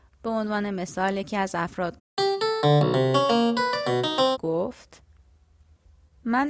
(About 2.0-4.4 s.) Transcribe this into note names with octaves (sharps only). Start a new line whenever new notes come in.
G4
A4
D3
B1
C3
C#4
A#3
B4
D5
B2
D#4
C4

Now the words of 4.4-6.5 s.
گفت من